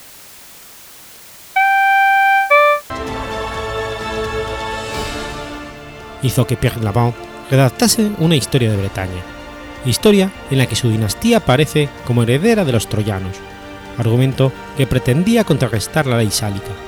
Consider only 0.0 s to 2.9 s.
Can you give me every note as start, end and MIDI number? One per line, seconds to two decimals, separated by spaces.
1.56 2.44 79
2.51 2.74 74